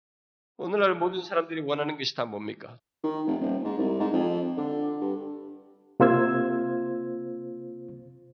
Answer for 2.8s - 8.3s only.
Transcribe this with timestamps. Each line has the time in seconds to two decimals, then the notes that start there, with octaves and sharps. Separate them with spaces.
3.04 D#3
3.26 F1
3.41 D#1
3.64 G#2
3.78 C2
3.99 G#2
4.13 F2
4.57 D3
5.01 G2
6.00 C3 A#3 F4 C5 E6 G#6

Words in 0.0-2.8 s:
오늘날 모든 사람들이 원하는 것이 다 뭡니까?